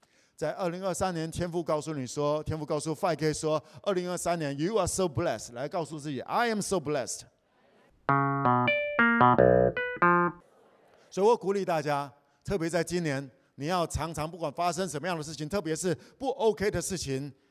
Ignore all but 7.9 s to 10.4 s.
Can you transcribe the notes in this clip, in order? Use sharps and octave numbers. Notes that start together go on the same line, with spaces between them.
C#3
B2
D5
A#3
B2
B1
B4
F3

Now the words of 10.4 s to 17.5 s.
所以我鼓励大家，特别在今年。你要常常不管发生什么样的事情，特别是不 OK 的事情，